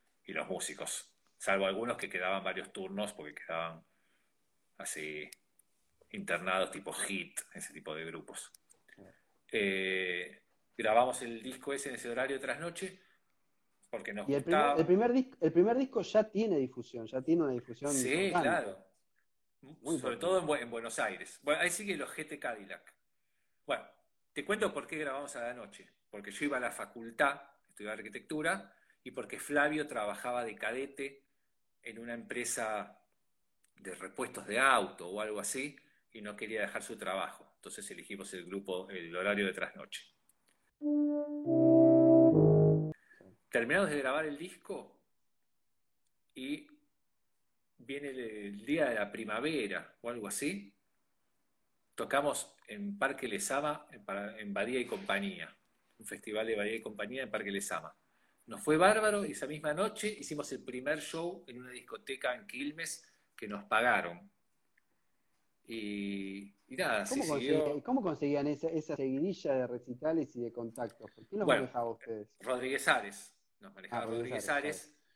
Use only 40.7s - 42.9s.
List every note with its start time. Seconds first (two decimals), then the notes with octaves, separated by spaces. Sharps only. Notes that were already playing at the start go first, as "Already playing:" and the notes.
40.83 D4
41.47 C3 D4 E4
42.30 G#1 G#2 D#3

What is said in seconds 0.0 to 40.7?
y los músicos, salvo algunos que quedaban varios turnos porque quedaban así internados tipo hit, ese tipo de grupos. Eh, grabamos el disco ese en ese horario de trasnoche porque nos y el primer, el, primer disco, ya tiene difusión, ya tiene una difusión. Sí, claro. Sobre todo en, Buenos Aires. Bueno, ahí sigue los GT Cadillac. Bueno, te cuento por qué grabamos a la noche. Porque yo iba a la facultad, estudiaba arquitectura, y porque Flavio trabajaba de cadete en una empresa de repuestos de auto o algo así, y no quería dejar su trabajo. Entonces elegimos el grupo, el horario de trasnoche.